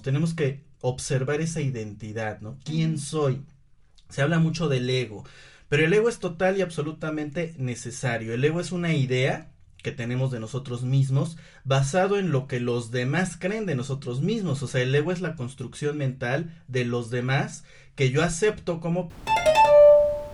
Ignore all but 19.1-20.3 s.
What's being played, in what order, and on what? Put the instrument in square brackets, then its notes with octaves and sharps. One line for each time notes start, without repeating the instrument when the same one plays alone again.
[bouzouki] A5
F5
D#5
A5
D5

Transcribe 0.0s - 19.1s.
Tenemos que observar esa identidad no quién soy se habla mucho del ego pero el ego es total y absolutamente necesario. El ego es una idea que tenemos de nosotros mismos basado en lo que los demás creen de nosotros mismos. O sea, el ego es la construcción mental de los demás que yo acepto como